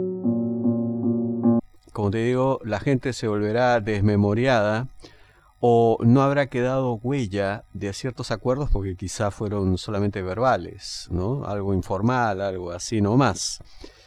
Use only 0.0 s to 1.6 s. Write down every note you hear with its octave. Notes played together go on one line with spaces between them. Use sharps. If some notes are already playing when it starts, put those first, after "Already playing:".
Already playing: F#3
A#2
A#2
A#2
A#2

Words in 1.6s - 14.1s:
como te digo, la gente se volverá desmemoriada o no habrá quedado huella de ciertos acuerdos porque quizá fueron solamente verbales, ¿no? Algo informal, algo así nomás.